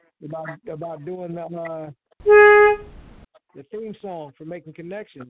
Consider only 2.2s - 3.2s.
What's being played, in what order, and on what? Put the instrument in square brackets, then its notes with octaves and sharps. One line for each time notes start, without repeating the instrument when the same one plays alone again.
[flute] G#4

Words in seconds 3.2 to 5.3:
the theme song for making connections.